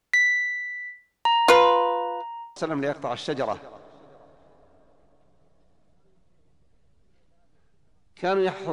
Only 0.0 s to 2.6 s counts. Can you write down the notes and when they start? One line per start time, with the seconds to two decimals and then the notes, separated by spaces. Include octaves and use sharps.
0.14 B6
1.25 A#5
1.48 F4 B4